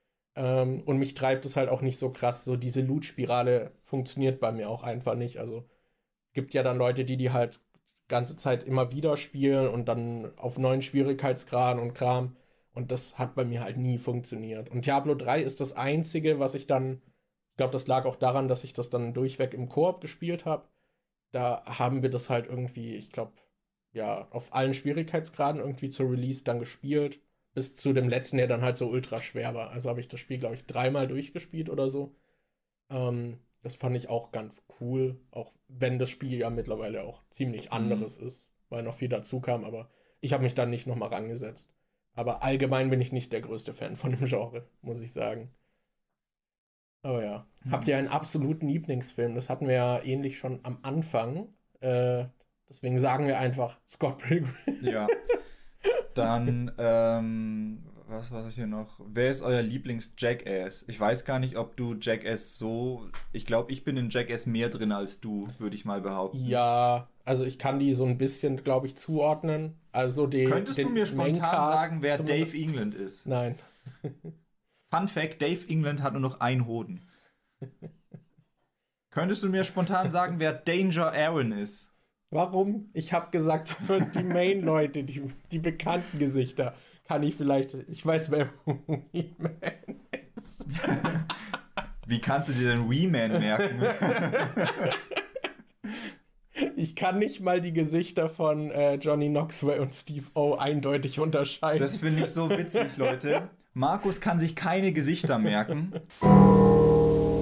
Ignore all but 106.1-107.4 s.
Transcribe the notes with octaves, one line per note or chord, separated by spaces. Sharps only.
D#1 A#1 B5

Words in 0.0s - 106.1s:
Ähm, und mich treibt es halt auch nicht so krass. So diese Loot-Spirale funktioniert bei mir auch einfach nicht. Also gibt ja dann Leute, die die halt ganze Zeit immer wieder spielen und dann auf neuen Schwierigkeitsgraden und Kram. Und das hat bei mir halt nie funktioniert. Und Diablo 3 ist das einzige, was ich dann, ich glaube, das lag auch daran, dass ich das dann durchweg im Koop gespielt habe. Da haben wir das halt irgendwie, ich glaube, ja, auf allen Schwierigkeitsgraden irgendwie zur Release dann gespielt. Bis zu dem letzten, der dann halt so ultra schwer war. Also habe ich das Spiel, glaube ich, dreimal durchgespielt oder so. Ähm, das fand ich auch ganz cool, auch wenn das Spiel ja mittlerweile auch ziemlich anderes ist, weil noch viel dazu kam, aber ich habe mich dann nicht nochmal rangesetzt. Aber allgemein bin ich nicht der größte Fan von dem Genre, muss ich sagen. Aber ja. Habt ihr einen absoluten Lieblingsfilm? Das hatten wir ja ähnlich schon am Anfang. Äh, deswegen sagen wir einfach Scott Pilgrim. Ja. Dann, ähm, was war das hier noch? Wer ist euer Lieblings-Jackass? Ich weiß gar nicht, ob du Jackass so. Ich glaube, ich bin in Jackass mehr drin als du, würde ich mal behaupten. Ja, also ich kann die so ein bisschen, glaube ich, zuordnen. Also die, Könntest du den mir spontan sagen, wer Dave England ist? Nein. Fun Fact: Dave England hat nur noch einen Hoden. Könntest du mir spontan sagen, wer Danger Aaron ist? Warum? Ich habe gesagt, die Main-Leute, die, die bekannten Gesichter, kann ich vielleicht. Ich weiß, wer Wee-Man ist. Wie kannst du dir denn Wee-Man merken? Ich kann nicht mal die Gesichter von äh, Johnny Knoxville und Steve O eindeutig unterscheiden. Das finde ich so witzig, Leute. Markus kann sich keine Gesichter merken,